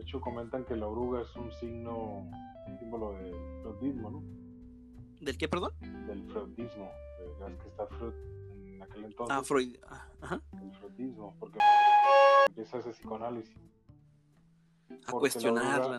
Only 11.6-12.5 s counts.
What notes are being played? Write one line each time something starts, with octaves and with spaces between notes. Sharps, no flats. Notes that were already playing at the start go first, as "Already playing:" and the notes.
Already playing: G#5
C#5